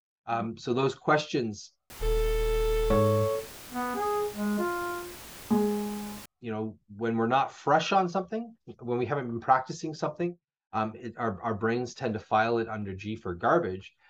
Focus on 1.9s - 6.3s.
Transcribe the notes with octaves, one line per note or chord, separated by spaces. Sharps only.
D#1 A4
G#2 C#5
B3
G#4
G#3
F4
G#3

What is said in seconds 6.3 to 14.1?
you know, when we're not fresh on something, when we haven't been practicing something, um, it, our, our brains tend to file it under G for garbage.